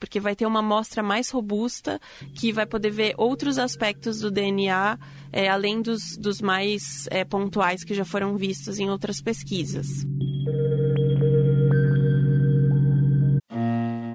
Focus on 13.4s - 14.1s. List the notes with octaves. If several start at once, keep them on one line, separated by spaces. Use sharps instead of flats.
A#2